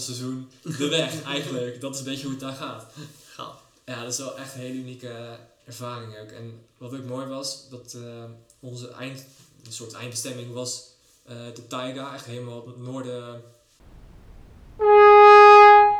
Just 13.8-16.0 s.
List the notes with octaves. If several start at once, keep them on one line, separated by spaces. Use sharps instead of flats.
G#4